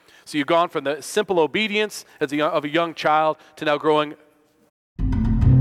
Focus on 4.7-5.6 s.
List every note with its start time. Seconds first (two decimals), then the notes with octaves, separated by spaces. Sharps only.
4.99 G1 C4
5.12 A2
5.25 F1
5.41 G2 C3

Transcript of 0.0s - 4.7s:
So you've gone from the simple obedience as a, of a young child to now growing